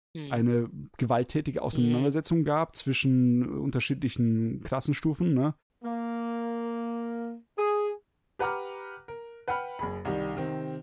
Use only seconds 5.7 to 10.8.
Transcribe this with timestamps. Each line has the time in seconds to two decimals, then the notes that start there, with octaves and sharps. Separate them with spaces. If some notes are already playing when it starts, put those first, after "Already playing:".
5.83 A#3
7.57 G#4
8.39 G4 B4 F#5 A#5 D6 F6
9.08 A#4
9.48 B4 F#5 G5 B5 F6
9.79 F#1 G#4 B5
10.05 C2 D#3 G3
10.35 C3 D#3 C4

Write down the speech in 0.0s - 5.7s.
hm. eine gewalttätige Auseinandersetzung hm. gab zwischen unterschiedlichen Klassenstufen, ne?